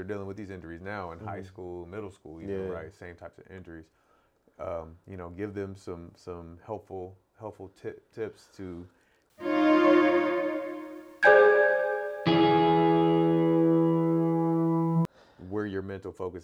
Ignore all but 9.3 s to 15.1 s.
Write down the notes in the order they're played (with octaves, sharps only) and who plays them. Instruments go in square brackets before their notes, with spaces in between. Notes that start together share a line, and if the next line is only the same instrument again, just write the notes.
[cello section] D#4 F4 C#5
[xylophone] G#4 C5 D5 G#5 G6 G#6
[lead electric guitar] E3 G#4